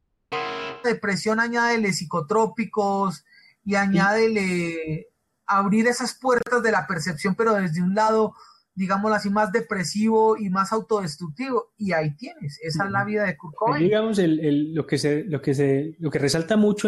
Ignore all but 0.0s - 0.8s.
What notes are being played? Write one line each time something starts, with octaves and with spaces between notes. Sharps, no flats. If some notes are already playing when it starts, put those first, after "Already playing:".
C#3 E4 A#4 F#5 C6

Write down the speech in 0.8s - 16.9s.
depresión, añádele psicotrópicos y añádele abrir esas puertas de la percepción, pero desde un lado, digámoslo así, más depresivo y más autodestructivo. Y ahí tienes, esa es la vida de Kurt Cobain. Digamos, lo, que se, lo, que se, lo que resalta mucho